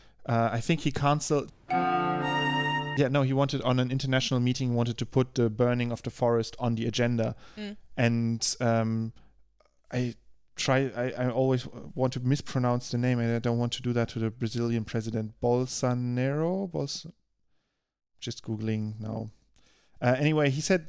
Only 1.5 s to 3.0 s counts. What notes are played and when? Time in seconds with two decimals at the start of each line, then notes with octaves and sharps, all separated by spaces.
1.70 D3 F3 C4 F#5
2.23 A#5